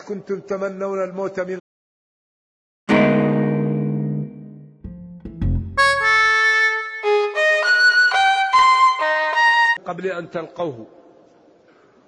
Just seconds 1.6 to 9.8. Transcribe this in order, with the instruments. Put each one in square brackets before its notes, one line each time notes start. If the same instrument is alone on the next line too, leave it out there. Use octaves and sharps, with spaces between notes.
[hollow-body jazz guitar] D2 G#3 B3 D#4 A#4
[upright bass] F3
E3
F1
[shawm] C#5
A4
[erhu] G#4
D#5
F#6
G5
C6
D#4
A#5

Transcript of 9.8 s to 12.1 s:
قبل أن تلقوه؟